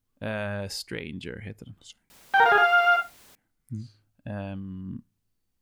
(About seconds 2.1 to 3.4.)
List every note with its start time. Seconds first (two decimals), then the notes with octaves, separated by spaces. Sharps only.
2.34 G5
2.40 A#4
2.46 F5
2.52 G#4
2.58 F5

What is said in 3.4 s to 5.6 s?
Mm. Ehm,